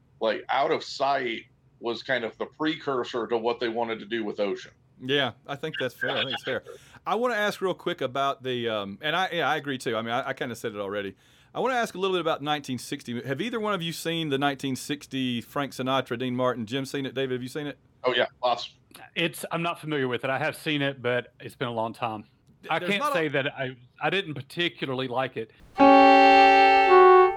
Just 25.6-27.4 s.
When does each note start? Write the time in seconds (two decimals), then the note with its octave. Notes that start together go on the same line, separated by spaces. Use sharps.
25.80 C#4 G4 A4
26.88 F#4